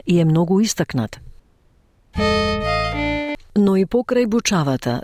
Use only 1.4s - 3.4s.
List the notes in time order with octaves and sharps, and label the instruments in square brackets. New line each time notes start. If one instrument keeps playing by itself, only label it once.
[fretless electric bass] D1 F2 G#3 [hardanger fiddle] A4 D#5
[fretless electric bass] A1 [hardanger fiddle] D#5 F5
[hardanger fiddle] D4